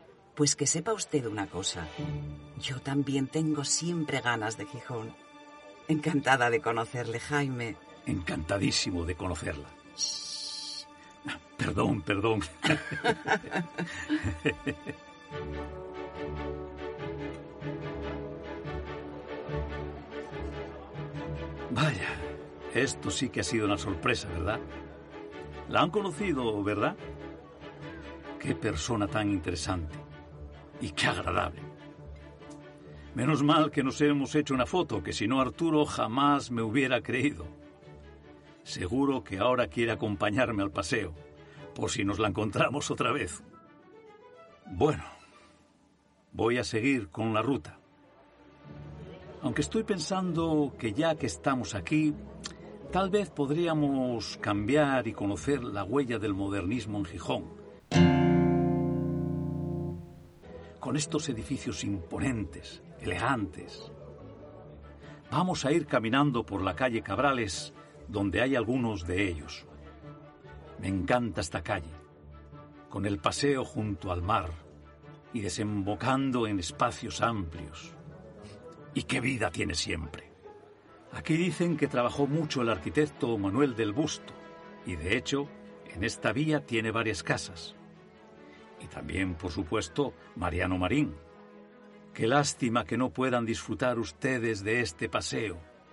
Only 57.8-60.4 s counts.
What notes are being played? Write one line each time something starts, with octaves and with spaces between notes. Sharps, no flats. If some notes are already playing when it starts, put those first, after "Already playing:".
F2 D3 F3